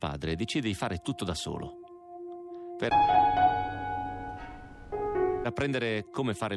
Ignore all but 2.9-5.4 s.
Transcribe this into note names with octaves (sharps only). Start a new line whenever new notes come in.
G#5
F#5
G#5
F#5
G#4
F#4